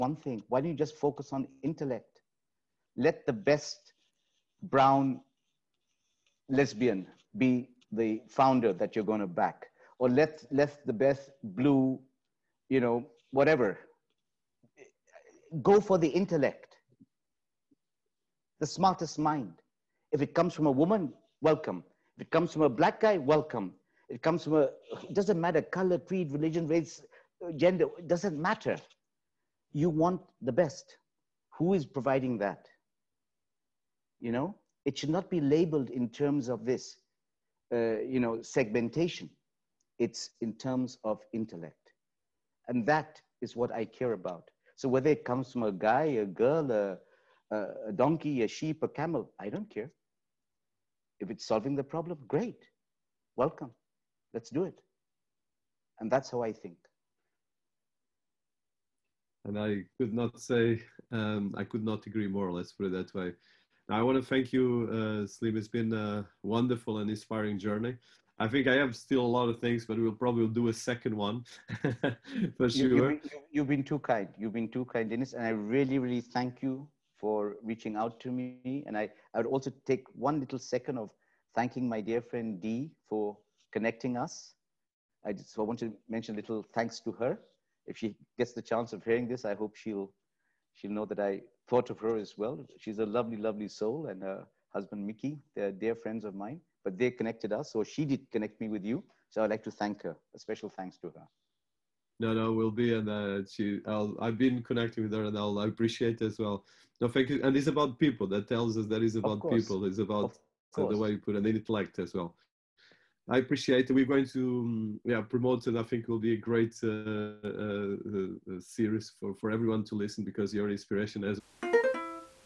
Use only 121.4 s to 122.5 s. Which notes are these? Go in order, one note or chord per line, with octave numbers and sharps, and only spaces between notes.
F4
A#4
C5
E4